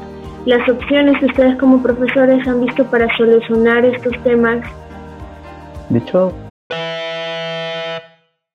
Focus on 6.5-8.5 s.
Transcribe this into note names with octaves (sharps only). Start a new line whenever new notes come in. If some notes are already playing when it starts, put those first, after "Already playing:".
B4 E5